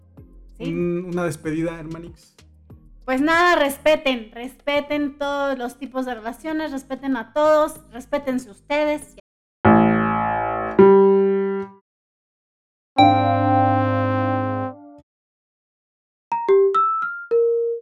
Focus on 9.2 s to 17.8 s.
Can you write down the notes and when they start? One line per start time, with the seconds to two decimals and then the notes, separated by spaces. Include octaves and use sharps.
9.65 A1
10.79 G3
12.98 G#2 C4 D4 F5 G5
16.32 A#5
16.49 G4
16.75 E6
17.02 F6
17.31 A#4